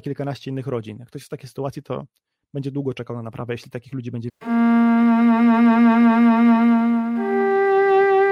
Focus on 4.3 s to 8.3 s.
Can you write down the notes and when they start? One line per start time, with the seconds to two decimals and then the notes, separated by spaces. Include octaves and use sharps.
4.46 A#3
7.20 G4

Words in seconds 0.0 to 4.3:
kilkanaście innych rodzin. Jak ktoś jest w takiej sytuacji, to będzie długo czekał na naprawę, jeśli takich ludzi będzie